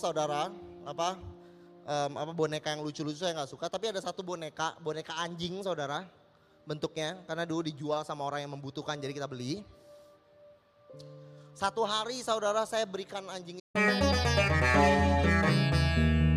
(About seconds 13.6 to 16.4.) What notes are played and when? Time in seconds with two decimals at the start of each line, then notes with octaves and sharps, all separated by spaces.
13.75 G3 G#3
13.88 B3
14.00 E2 C#4
14.12 B3
14.24 C#3 A#3
14.37 G3
14.49 E2 D#3
14.61 B2
14.74 C#3 G3
14.98 E2
15.23 E3 G3
15.43 D#3
15.47 C#3 E3
15.72 D#2 E3
15.96 D#2
16.21 D#3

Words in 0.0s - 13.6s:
saudara apa em, apa boneka yang lucu-lucu saya nggak suka. Tapi ada satu boneka, boneka anjing saudara, bentuknya karena dulu dijual sama orang yang membutuhkan jadi kita beli. Satu hari saudara saya berikan anjing